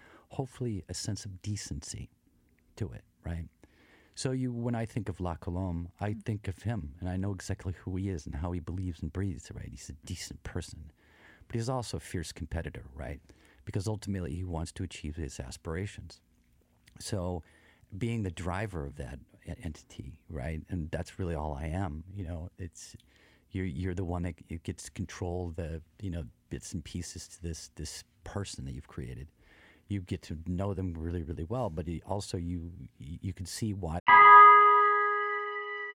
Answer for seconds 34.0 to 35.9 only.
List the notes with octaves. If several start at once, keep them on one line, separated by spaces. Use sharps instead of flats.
G#4 B5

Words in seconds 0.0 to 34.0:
hopefully, a sense of decency to it, right? So you, when I think of La Colombe, I mm. think of him, and I know exactly who he is and how he believes and breathes. Right? He's a decent person, but he's also a fierce competitor, right? Because ultimately he wants to achieve his aspirations. So, being the driver of that entity, right? And that's really all I am. You know, it's you're you're the one that gets to control the you know bits and pieces to this this person that you've created. You get to know them really really well, but also you you can see why